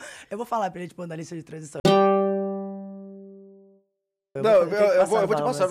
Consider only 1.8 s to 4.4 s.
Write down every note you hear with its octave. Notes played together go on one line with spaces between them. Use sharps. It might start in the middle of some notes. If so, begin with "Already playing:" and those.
G3 G5